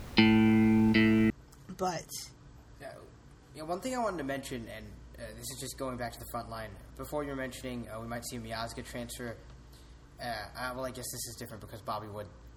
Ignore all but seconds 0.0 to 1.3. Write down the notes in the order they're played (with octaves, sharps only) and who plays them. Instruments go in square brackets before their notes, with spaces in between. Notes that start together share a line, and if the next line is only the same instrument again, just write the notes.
[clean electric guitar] A2
A2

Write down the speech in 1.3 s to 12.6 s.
but Yeah, yeah, one thing I wanted to mention, and uh, this is just going back to the front line. Before you were mentioning uh, we might see a Miazga transfer. Uh, uh, well, I guess this is different because Bobby Wood